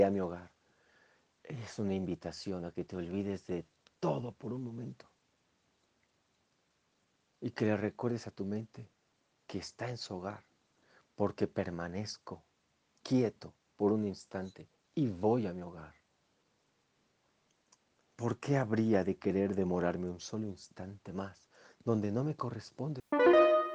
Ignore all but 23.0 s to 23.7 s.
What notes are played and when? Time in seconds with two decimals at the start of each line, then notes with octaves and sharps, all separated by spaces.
23.12 D4
23.19 B4
23.26 F4
23.33 D#5